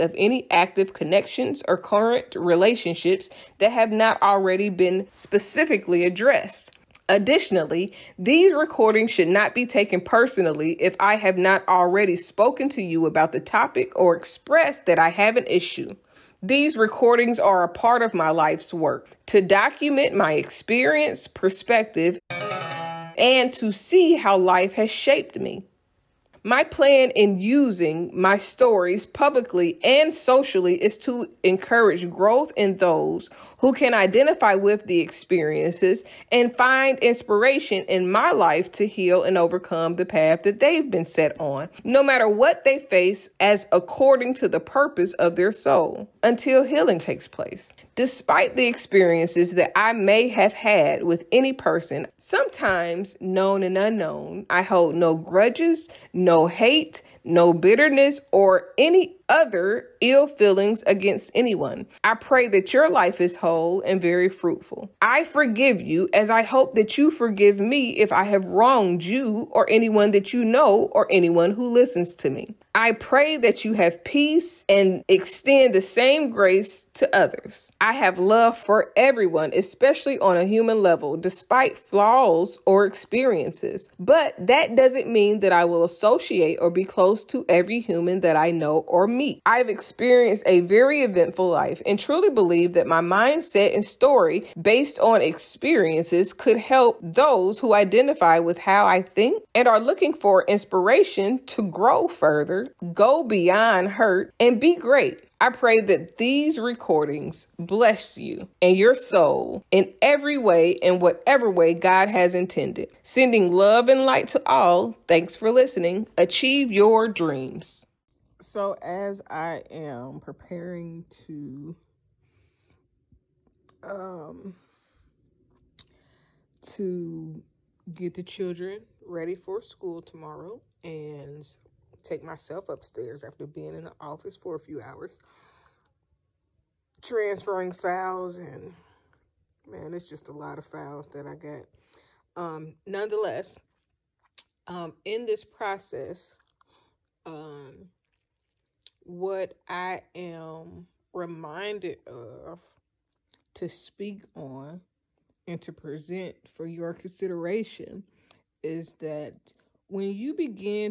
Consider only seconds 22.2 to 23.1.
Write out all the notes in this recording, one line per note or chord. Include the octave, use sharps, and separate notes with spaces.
F3
G#3
F#3
E3
E3